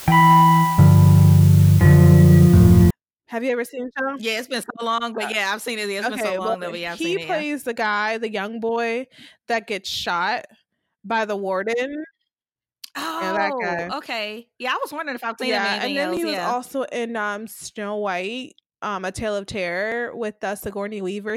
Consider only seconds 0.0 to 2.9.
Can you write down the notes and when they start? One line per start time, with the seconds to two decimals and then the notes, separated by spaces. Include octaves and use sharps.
0.08 E3 G5 B5
0.78 G2 D3 F3
1.81 F#2 D3 F3
2.53 D#1 F#2 A2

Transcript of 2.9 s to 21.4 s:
Have you ever seen show? yeah, it's been so long, but yeah, I've seen it. It's been so long though. But yeah, I've he seen it. yeah. plays the guy, the young boy that gets shot by the warden. Oh, okay. Yeah, I was wondering if I've seen him yeah, anything and then else. he was yeah. also in um Snow White, um, A Tale of Terror with uh, Sigourney Weaver.